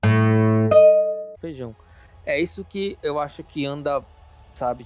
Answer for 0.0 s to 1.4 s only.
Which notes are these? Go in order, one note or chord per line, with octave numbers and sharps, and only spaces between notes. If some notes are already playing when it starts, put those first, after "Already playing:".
A2
D#5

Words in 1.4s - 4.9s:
feijão. É isso que eu acho que anda, sabe,